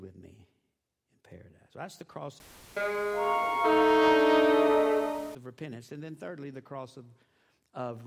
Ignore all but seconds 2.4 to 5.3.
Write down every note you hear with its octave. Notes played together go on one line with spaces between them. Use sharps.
G#3
F5 A#5 C#6
A3 D#4
D4 D#5
G#4 A#5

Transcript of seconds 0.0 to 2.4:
with me in paradise. So that's the cross